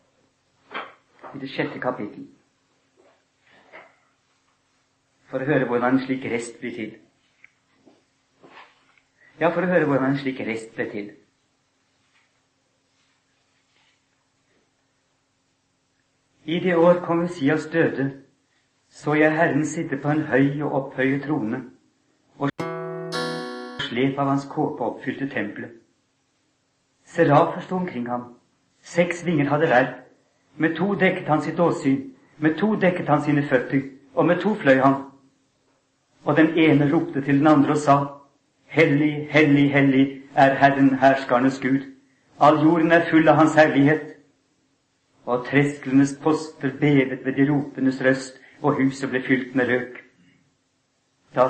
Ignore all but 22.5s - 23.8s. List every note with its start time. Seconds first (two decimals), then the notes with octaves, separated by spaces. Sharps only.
22.60 E3 F#4
23.12 B3 C#4 D#4